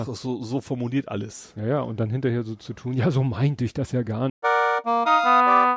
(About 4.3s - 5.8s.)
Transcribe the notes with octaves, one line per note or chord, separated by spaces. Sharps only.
A#4 D5 F#5
A#3
D#4 F5 D#6
B3
G4 D5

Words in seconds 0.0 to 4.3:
auch so, so formuliert alles. ja, ja, und dann hinterher so zu tun, ja, so meinte ich das ja gar